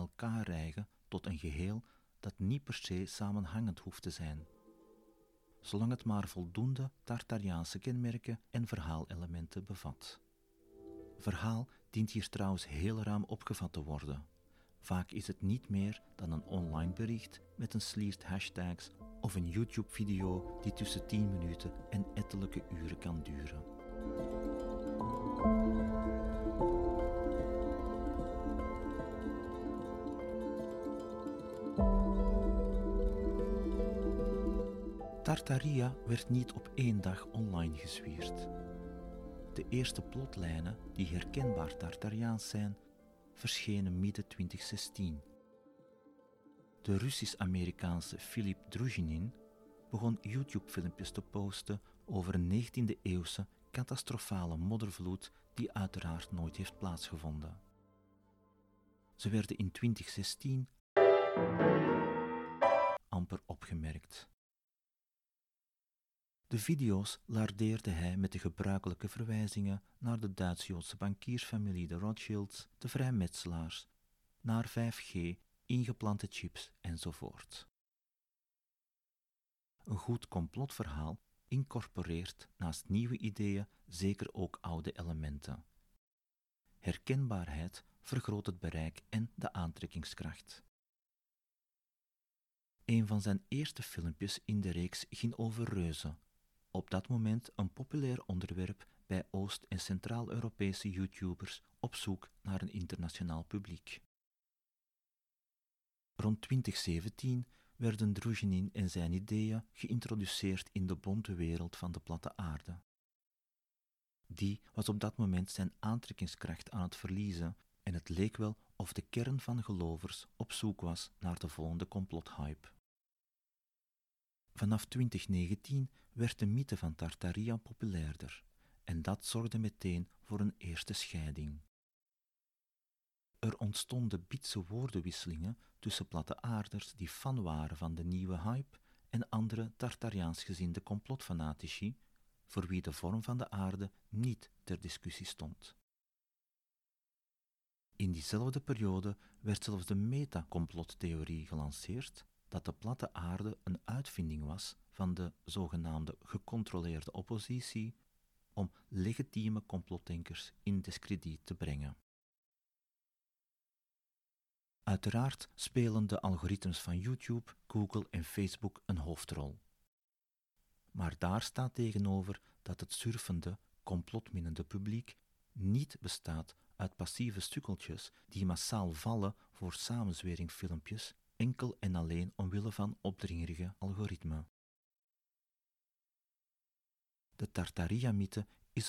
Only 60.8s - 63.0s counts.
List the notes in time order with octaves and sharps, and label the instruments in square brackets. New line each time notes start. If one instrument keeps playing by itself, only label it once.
[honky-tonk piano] G4 G#4 B4 D5 E5
F2 A2 E3
F#2 B2 D#3 E3 A3 C#4
E2 A#4
C#5 D5 E5 G5 B5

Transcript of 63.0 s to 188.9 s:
amper opgemerkt. De video's lardeerde hij met de gebruikelijke verwijzingen naar de Duits-Joodse bankiersfamilie de Rothschilds, de vrijmetselaars, naar 5G, ingeplante chips enzovoort. Een goed complotverhaal incorporeert naast nieuwe ideeën zeker ook oude elementen. Herkenbaarheid vergroot het bereik en de aantrekkingskracht. Een van zijn eerste filmpjes in de reeks ging over reuzen, op dat moment een populair onderwerp bij Oost- en Centraal-Europese YouTubers op zoek naar een internationaal publiek. Rond 2017 werden Druzhinin en zijn ideeën geïntroduceerd in de bonte wereld van de platte aarde. Die was op dat moment zijn aantrekkingskracht aan het verliezen en het leek wel of de kern van gelovers op zoek was naar de volgende complothype. Vanaf 2019 werd de mythe van Tartaria populairder en dat zorgde meteen voor een eerste scheiding. Er ontstonden bitse woordenwisselingen tussen platte aarders die fan waren van de nieuwe hype en andere Tartariaans gezinde complotfanatici, voor wie de vorm van de aarde niet ter discussie stond. In diezelfde periode werd zelfs de meta-complottheorie gelanceerd, dat de platte aarde een uitvinding was van de zogenaamde gecontroleerde oppositie om legitieme complotdenkers in discrediet te brengen. Uiteraard spelen de algoritmes van YouTube, Google en Facebook een hoofdrol. Maar daar staat tegenover dat het surfende, complotminnende publiek niet bestaat uit passieve stukkeltjes die massaal vallen voor samenzweringfilmpjes enkel en alleen omwille van opdringerige algoritmen. De Tartaria-mythe is